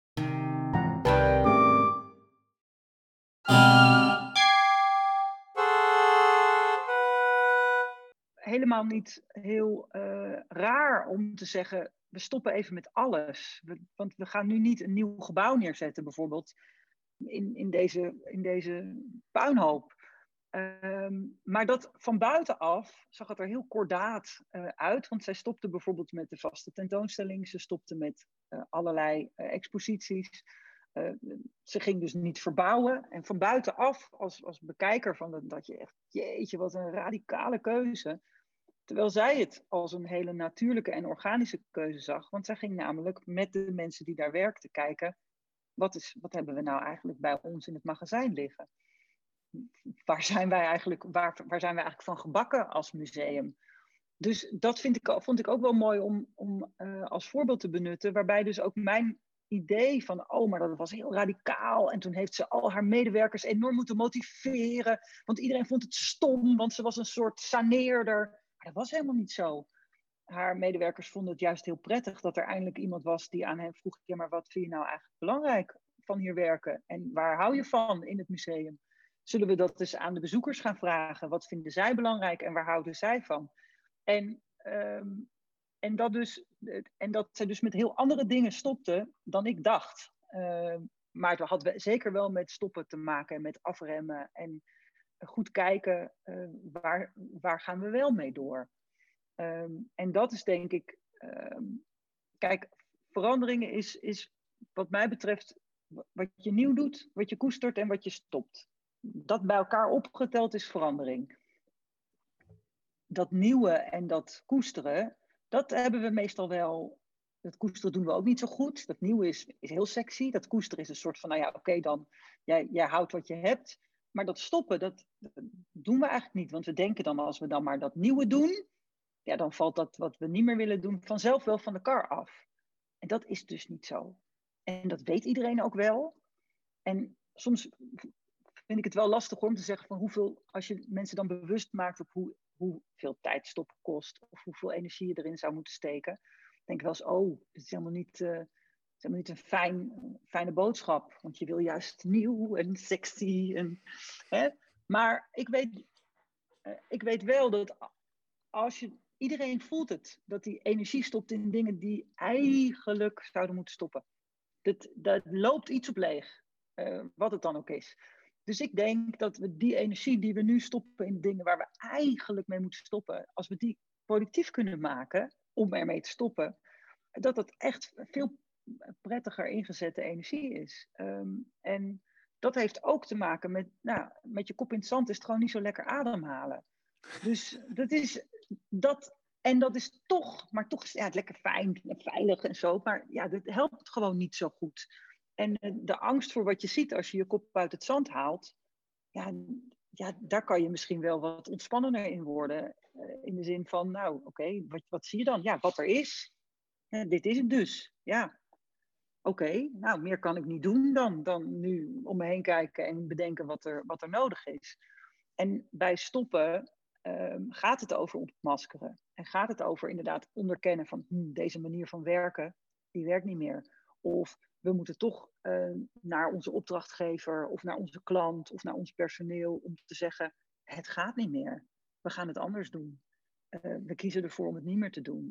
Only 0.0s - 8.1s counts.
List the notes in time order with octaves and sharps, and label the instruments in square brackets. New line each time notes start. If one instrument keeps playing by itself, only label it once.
[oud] C3 [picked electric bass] D#3
[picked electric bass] G#2 E3 F3 [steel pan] F#5 A#5
[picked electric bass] C2 [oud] C3 D#3 G3 [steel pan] B4 A5 [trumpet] G5
[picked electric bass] G#2 A3 C#4 [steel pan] G4 G#4 E5 [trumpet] D6
[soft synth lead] B2 [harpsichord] D3 G3 G#3 [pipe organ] C4 [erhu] F6
[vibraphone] G5 [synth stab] D6 G#6 C7
[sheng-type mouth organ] G#4 A4 C5 F#5 C#6 E6
B4 F#5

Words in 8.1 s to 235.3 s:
helemaal niet heel uh, raar om te zeggen: we stoppen even met alles. Want we gaan nu niet een nieuw gebouw neerzetten, bijvoorbeeld, in, in, deze, in deze puinhoop. Um, maar dat van buitenaf zag het er heel kordaat uh, uit. Want zij stopte bijvoorbeeld met de vaste tentoonstelling. Ze stopte met uh, allerlei exposities. ze ging dus niet verbouwen. En van buitenaf, als, als bekijker van dat je echt, jeetje, wat een radicale keuze. Terwijl zij het als een hele natuurlijke en organische keuze zag. Want zij ging namelijk met de mensen die daar werkten kijken. Wat, is, wat hebben we nou eigenlijk bij ons in het magazijn liggen? Waar zijn wij eigenlijk, waar, waar zijn wij eigenlijk van gebakken als museum? Dus dat vind ik, vond ik ook wel mooi om, om uh, als voorbeeld te benutten. Waarbij dus ook mijn idee van, oh, maar dat was heel radicaal. En toen heeft ze al haar medewerkers enorm moeten motiveren. Want iedereen vond het stom, want ze was een soort saneerder. Maar dat was helemaal niet zo. Haar medewerkers vonden het juist heel prettig dat er eindelijk iemand was die aan hen vroeg: maar wat vind je nou eigenlijk belangrijk van hier werken? En waar hou je van in het museum? Zullen we dat dus aan de bezoekers gaan vragen? Wat vinden zij belangrijk en waar houden zij van? En, um, en, dat, dus, en dat ze dus met heel andere dingen stopte dan ik dacht. Uh, maar het had zeker wel met stoppen te maken, met afremmen en goed kijken uh, waar, waar gaan we wel mee door. Um, en dat is denk ik, um, kijk, veranderingen is, is wat mij betreft wat je nieuw doet, wat je koestert en wat je stopt. Dat bij elkaar opgeteld is verandering. Dat nieuwe en dat koesteren, dat hebben we meestal wel dat koesteren doen we ook niet zo goed. Dat nieuwe is, is heel sexy. Dat koesteren is een soort van, nou ja, oké, dan, jij, jij houdt wat je hebt. Maar dat stoppen, dat, doen we eigenlijk niet. Want we denken dan, als we dan maar dat nieuwe doen, ja, dan valt dat wat we niet meer willen doen vanzelf wel van de kar af. En dat is dus niet zo. En dat weet iedereen ook wel. En soms vind ik het wel lastig om te zeggen van hoeveel, als je mensen dan bewust maakt op hoe, hoeveel tijd stoppen kost, of hoeveel energie je erin zou moeten steken, denk ik wel eens, oh, het is helemaal niet, uh, is helemaal niet een fijn, fijne boodschap. Want je wil juist nieuw en sexy. En, hè? Maar ik weet, uh, ik weet wel dat als je, iedereen voelt het, dat die energie stopt in dingen die eigenlijk zouden moeten stoppen. Dat, dat loopt iets op leeg, uh, wat het dan ook is. Dus ik denk dat we die energie die we nu stoppen in dingen waar we eigenlijk mee moeten stoppen, als we die productief kunnen maken om ermee te stoppen, dat dat echt veel prettiger ingezette energie is. Um, en dat heeft ook te maken met, nou, met je kop in het zand is het gewoon niet zo lekker ademhalen. Dus dat is dat, en dat is toch, maar toch is ja, het lekker fijn en veilig en zo, maar ja, dat helpt gewoon niet zo goed. En eh, de angst voor wat je ziet als je je kop uit het zand haalt, ja, ja daar kan je misschien wel wat ontspannender in worden. Eh, in de zin van, nou oké, wat, wat zie je dan? Ja, wat er is. dit is het dus. Ja, oké, nou meer kan ik niet doen dan, dan nu om me heen kijken en bedenken wat er, wat er nodig is. En bij stoppen um, gaat het over ontmaskeren. En gaat het over inderdaad onderkennen van hm, deze manier van werken, die werkt niet meer. Of we moeten toch uh, naar onze opdrachtgever of naar onze klant of naar ons personeel om te zeggen, het gaat niet meer. We gaan het anders doen. Uh, we kiezen ervoor om het niet meer te doen.